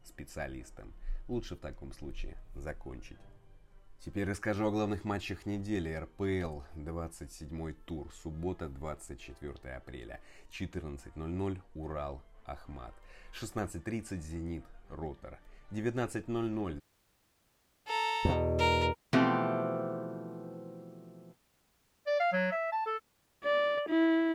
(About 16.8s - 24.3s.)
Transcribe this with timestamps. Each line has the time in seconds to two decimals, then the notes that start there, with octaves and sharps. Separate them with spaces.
17.87 A4 A#5
18.25 E2 B2
18.58 A#4
19.13 B2 E3 F3 A3 C4 G4
22.07 D5
22.20 F5
22.32 F#3
22.52 E5
22.72 A5
22.86 A4
23.44 D5
23.89 E4